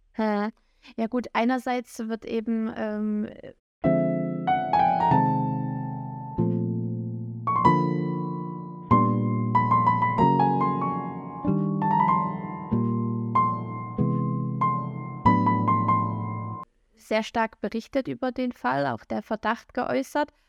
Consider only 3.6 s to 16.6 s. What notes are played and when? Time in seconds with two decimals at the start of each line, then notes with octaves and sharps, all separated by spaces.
3.84 D3 F3 G#3 C4 E5
4.47 F#5
4.73 G#5
4.79 G5
5.00 A#5
5.11 C3 D#3 G#3 C4 A5
6.38 A#2 F3 A3 C4
7.47 C#6
7.56 C6
7.65 D3 F3 A#3 B5
8.91 A#2 G3 B3 D4 C6
9.55 B5
9.71 C6
9.87 B5
10.02 B5
10.18 C#3 F#3 A#3 A#5
10.39 G#5
10.61 C6
10.81 C#6
11.45 D#3 G3 B3 D4
11.82 A5
11.91 A#5
11.99 B5
12.08 C6
12.71 A#2 G3 A#3
13.35 C6
13.98 C3 E3 G#3 B3
14.61 C6
15.25 A2 F#3 B3 D4 B5
15.46 B5
15.68 C6
15.88 C6